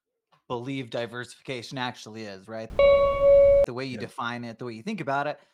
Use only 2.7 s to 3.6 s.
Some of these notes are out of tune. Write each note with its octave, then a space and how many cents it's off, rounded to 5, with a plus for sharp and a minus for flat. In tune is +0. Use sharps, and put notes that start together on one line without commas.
C#5 +15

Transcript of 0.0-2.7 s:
believe diversification actually is, right?